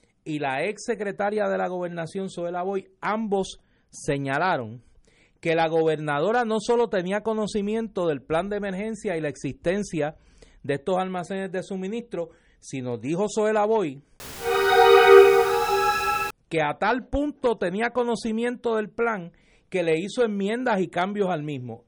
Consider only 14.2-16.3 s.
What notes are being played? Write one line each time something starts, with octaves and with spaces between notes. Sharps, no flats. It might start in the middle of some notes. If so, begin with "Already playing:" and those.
G4 A#4 F#5 D#6
G#5 E6